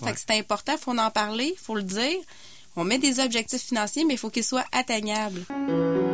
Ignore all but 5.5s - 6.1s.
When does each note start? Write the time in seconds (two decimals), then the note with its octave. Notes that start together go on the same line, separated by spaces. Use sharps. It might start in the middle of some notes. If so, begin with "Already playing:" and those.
Already playing: C#4
5.68 E3
5.95 F#3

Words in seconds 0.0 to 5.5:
Fait que c'est important, faut en parler, faut le dire. On met des objectifs financiers, mais il faut qu'ils soient atteignables.